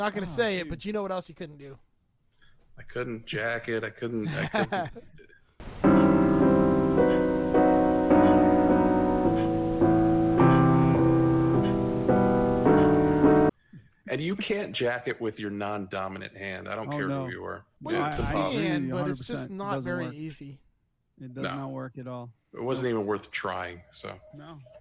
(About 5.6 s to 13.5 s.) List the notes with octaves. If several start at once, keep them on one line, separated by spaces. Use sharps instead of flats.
F#2 D#3 G3 C4 E4
F#2 D#3 G3 C4 E4
F#3 C4 D#4 F#4 B4
F#3 C4 D#4 F#4 B4
G2 F#3 B3 D#4
G2 F#3 B3 D#4
A2 E3 B3
A2 E3 B3
E2 C3 E3
E2 C3 E3
B2 G3 B3 E4
B2 G3 B3 E4
G2 D#3 A3 D#4 F#4
G2 D#3 A3 D#4 F#4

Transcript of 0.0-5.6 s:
Not gonna oh, say it, but you know what else you couldn't do. I couldn't jack it. I couldn't. I couldn't